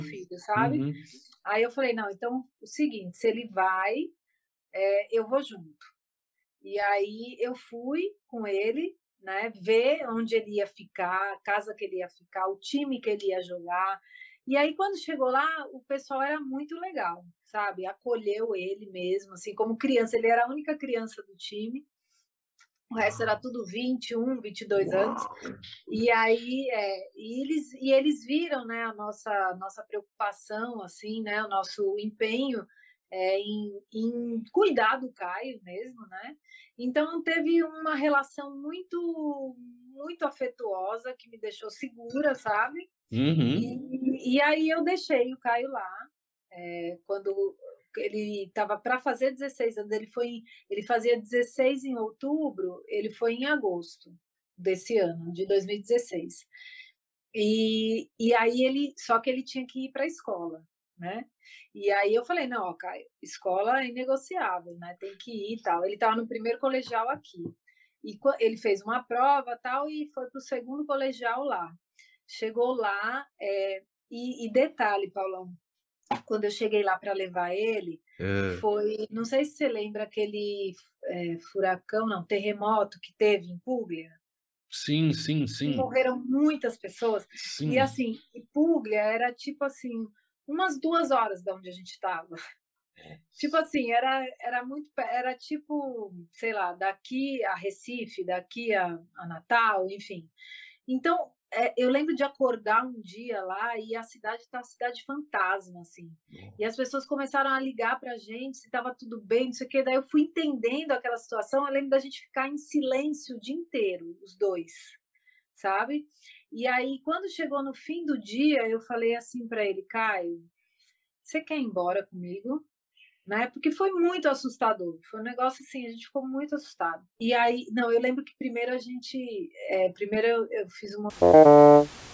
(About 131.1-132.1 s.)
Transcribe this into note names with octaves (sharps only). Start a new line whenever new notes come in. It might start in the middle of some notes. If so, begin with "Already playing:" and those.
F2
D#3
D3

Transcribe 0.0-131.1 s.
filho, sabe? Uhum. Aí eu falei, não, então o seguinte, se ele vai, é, eu vou junto. E aí eu fui com ele, né, ver onde ele ia ficar, a casa que ele ia ficar, o time que ele ia jogar. E aí quando chegou lá, o pessoal era muito legal, sabe? Acolheu ele mesmo, assim, como criança, ele era a única criança do time. O resto era tudo 21, 22 Uau. anos. E aí, é, e eles, e eles viram, né, a nossa, nossa preocupação, assim, né, o nosso empenho é, em, em, cuidar do Caio mesmo, né? Então teve uma relação muito muito afetuosa que me deixou segura, sabe? Uhum. E, e, aí eu deixei o Caio lá é, quando ele estava para fazer 16 anos, ele foi ele fazia 16 em outubro, ele foi em agosto desse ano, de 2016. E, e aí ele, só que ele tinha que ir para a escola né? E aí eu falei, não, ó, Caio, escola é inegociável, né? Tem que ir e tal. Ele estava no primeiro colegial aqui. E ele fez uma prova tal e foi para o segundo colegial lá. Chegou lá, é, e, e, detalhe, Paulão, quando eu cheguei lá para levar ele, é. foi, não sei se você lembra aquele é, furacão, não, terremoto que teve em Puglia. Sim, sim, sim. morreram muitas pessoas. Sim. E assim, Puglia era tipo assim, umas duas horas de onde a gente estava. Tipo assim, era, era muito. Era tipo, sei lá, daqui a Recife, daqui a, a Natal, enfim. Então, é, eu lembro de acordar um dia lá e a cidade tá uma cidade fantasma, assim. E as pessoas começaram a ligar pra gente se estava tudo bem, não sei o quê. Daí eu fui entendendo aquela situação. Eu lembro da gente ficar em silêncio o dia inteiro, os dois, sabe? E aí, quando chegou no fim do dia, eu falei assim para ele, Caio, você quer ir embora comigo? Né? Porque foi muito assustador. Foi um negócio assim, a gente ficou muito assustado. E aí, não, eu lembro que primeiro a gente, é, primeiro eu, eu fiz uma